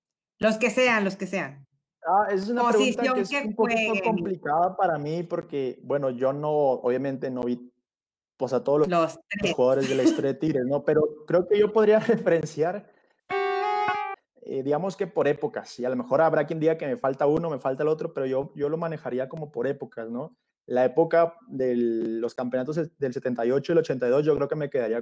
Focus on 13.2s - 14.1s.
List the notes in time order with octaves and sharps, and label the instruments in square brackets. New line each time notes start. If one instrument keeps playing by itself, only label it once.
[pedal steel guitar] F#4 [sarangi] G4
[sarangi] G#4
[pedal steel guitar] F#4
G4